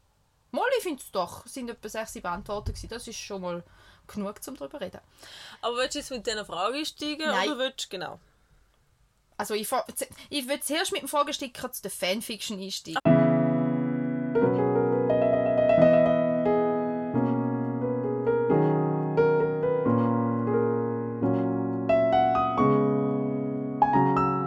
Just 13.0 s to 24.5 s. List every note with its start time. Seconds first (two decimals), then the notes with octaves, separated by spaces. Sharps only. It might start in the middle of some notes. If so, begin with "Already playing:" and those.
13.05 C#3 E3 B3 E5
14.35 A#4
14.41 B2 F#3 C#4 B4
14.58 G#4
14.75 A#4
14.92 B4
15.10 D#5
15.22 E5
15.33 D#5
15.46 E5
15.58 D#5
15.69 E5
15.78 E3 B3 D#5
15.93 E5
16.06 D#5
16.45 G#4
17.14 B2 A#3 C#4
17.82 B4
18.04 G#4
18.27 A#4
18.49 D#3 F#3 C#4 G#4
19.17 A#4
19.40 A#4
19.63 B4
19.85 A#2 A#3 C#4
20.47 G#4
20.53 A#4
21.21 A#2 F#3 C#4
21.89 E5
22.12 F#5
22.35 D#6
22.57 C#3 G#3 B3 C#6
23.82 G#5
23.93 C#3 F#3 C#4 A#5
24.17 E6